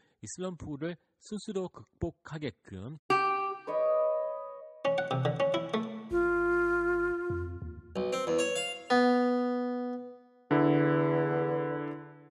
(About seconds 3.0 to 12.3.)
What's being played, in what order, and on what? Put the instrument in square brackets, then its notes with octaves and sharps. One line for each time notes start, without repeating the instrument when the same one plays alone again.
[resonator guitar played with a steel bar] G4
[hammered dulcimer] B4 C#5 D#5
[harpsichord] C#4
F#5
C3
D3
C#4
E4
A3
[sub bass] G#1 [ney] F4
[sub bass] F2
D#2
[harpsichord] B1
C4
E2
C#5
F5
B3
[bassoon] E2 [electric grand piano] D3 E4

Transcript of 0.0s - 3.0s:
이 슬럼프를 스스로 극복하게끔